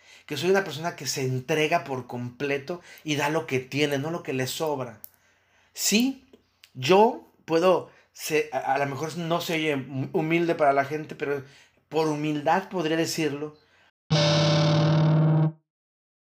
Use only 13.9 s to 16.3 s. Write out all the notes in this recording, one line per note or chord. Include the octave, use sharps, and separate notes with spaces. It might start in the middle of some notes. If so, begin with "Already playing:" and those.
D#3 D#4 E4 D5